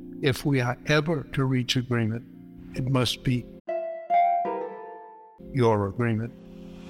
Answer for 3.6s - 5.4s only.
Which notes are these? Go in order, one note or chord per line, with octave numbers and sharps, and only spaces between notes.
F4 E5
F5 G5
E4 G4 A#4 B4
A4